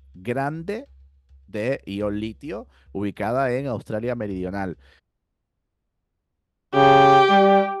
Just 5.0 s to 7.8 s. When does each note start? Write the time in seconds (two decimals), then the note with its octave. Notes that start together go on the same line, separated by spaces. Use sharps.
6.74 C#3 G4
7.30 G3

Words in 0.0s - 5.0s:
grande de ion litio ubicada en Australia Meridional.